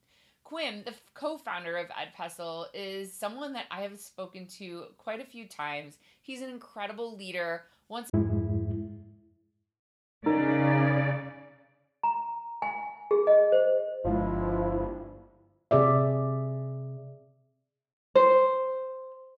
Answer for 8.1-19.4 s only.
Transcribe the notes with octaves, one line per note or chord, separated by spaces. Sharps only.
F2 G#2 G#3 E4
C#3 D#4 A#4 D5
A#5
G#5
G#4
D#5
C5
G1 F3 G#3 E4
C3 G#4 D5 E5
C5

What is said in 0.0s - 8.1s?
Quim, the co-founder of Edpuzzle, is someone that I have spoken to quite a few times. He's an incredible leader. Once